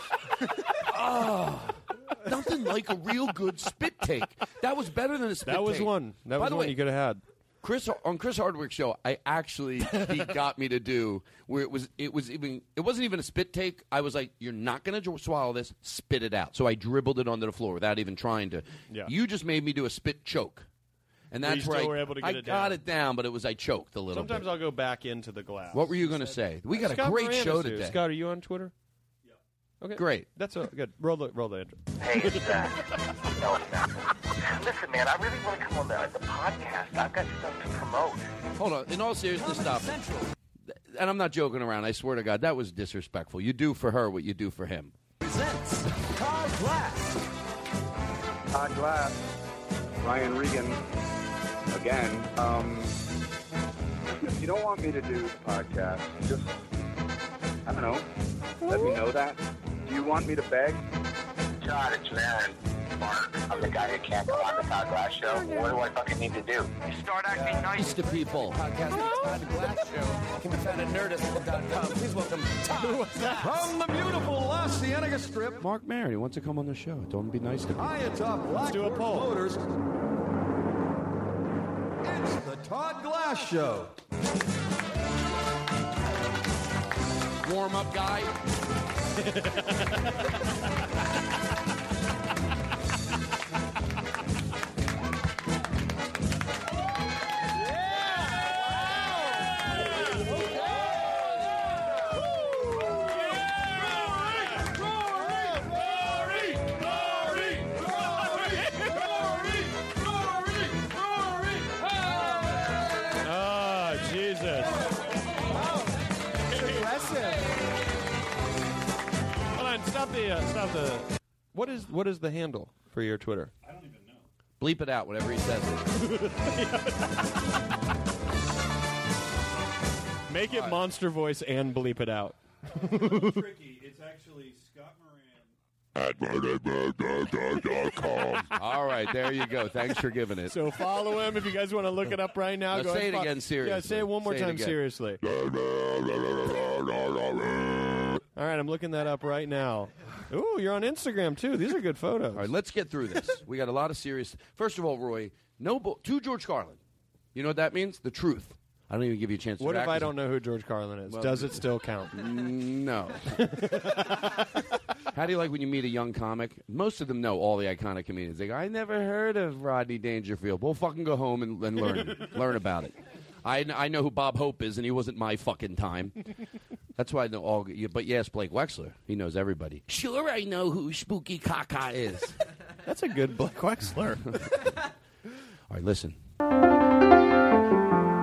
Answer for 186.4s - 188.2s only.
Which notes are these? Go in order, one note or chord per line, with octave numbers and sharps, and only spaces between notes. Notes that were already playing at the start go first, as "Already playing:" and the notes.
Already playing: D4 F4
C4
F4
D4
C4
C4
G4
F4
C4
A3
G3
F3